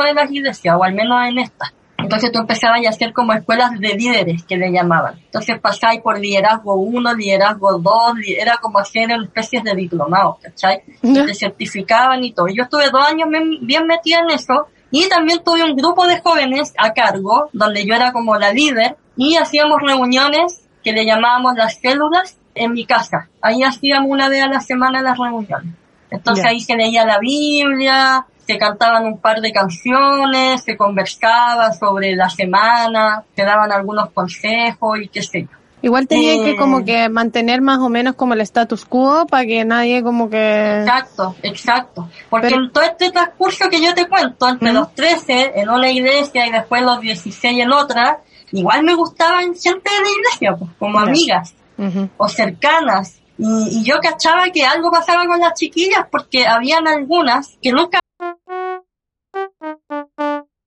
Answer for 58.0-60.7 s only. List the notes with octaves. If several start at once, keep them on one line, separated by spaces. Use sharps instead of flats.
F4
F#4
G4
D#4
D4
D4